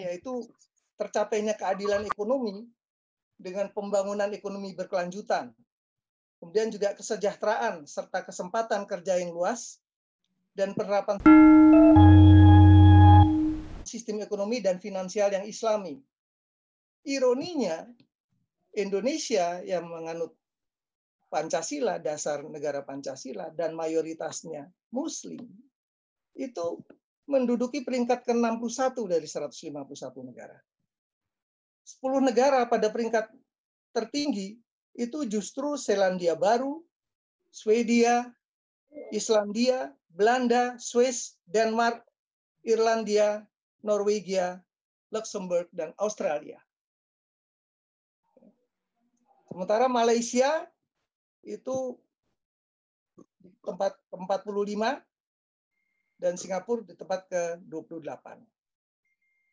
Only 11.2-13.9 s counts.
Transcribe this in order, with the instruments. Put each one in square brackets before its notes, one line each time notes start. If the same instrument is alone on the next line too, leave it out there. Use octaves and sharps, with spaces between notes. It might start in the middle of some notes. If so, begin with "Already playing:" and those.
[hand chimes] D#4
[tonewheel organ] E5
F#2 G#5